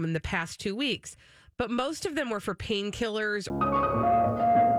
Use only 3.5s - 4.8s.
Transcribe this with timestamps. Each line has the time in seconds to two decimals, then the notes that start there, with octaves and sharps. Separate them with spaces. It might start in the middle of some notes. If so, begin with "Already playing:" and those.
Already playing: C#2
3.61 C#4 D#6
3.72 C#6
3.83 D#6
3.93 A#2
4.03 F5
4.24 A#2 D#5
4.40 F5
4.55 A#3 F5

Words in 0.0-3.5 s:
in the past two weeks, but most of them were for painkillers